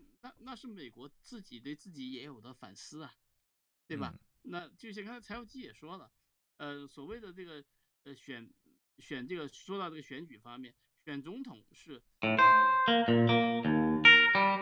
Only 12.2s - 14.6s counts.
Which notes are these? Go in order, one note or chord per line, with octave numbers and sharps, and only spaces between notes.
A2
C5
A#3
A#2
A#3
D#2
A#4
G3